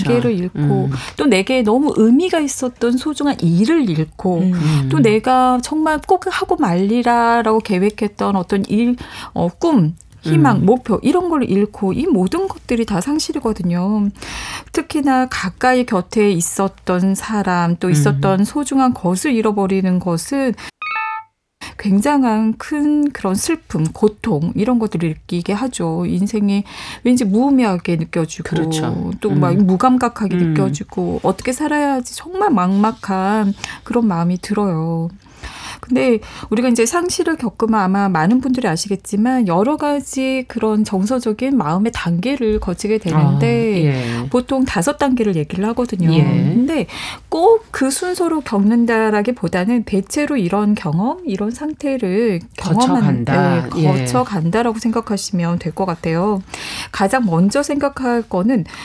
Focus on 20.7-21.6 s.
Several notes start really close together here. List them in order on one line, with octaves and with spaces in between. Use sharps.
D#6 C#7 E6 A5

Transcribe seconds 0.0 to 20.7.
관계를 잃고 음. 또 내게 너무 의미가 있었던 소중한 일을 잃고 음. 또 내가 정말 꼭 하고 말리라라고 계획했던 어떤 일, 어, 꿈 희망, 음. 목표 이런 걸 잃고 이 모든 것들이 다 상실이거든요. 특히나 가까이 곁에 있었던 사람 또 있었던 소중한 것을 잃어버리는 것은